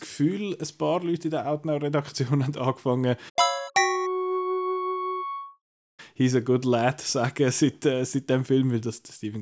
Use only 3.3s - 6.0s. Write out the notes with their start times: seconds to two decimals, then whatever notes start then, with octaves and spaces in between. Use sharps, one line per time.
3.38 C#5 F5 B5 E6
3.76 F#4 G5 C#6 A#6 B6